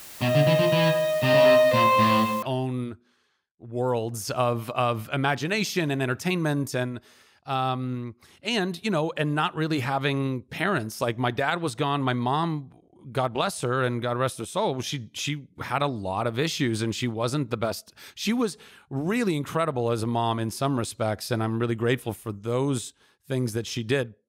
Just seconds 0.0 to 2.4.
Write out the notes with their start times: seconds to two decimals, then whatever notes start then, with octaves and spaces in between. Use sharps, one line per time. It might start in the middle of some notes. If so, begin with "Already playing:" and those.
0.21 B2 D#5
0.35 D3
0.47 E3
0.59 F3
0.72 E3
1.23 C3 D#5
1.34 C#3
1.44 C3
1.73 A#2 C5
1.99 A2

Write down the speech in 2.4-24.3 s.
own worlds of of imagination and entertainment and um and you know and not really having parents. Like my dad was gone. My mom god bless her and god rest her soul she she had a lot of issues and she wasn't the best. She was really incredible as a mom in some respects and i'm really grateful for those things that she did.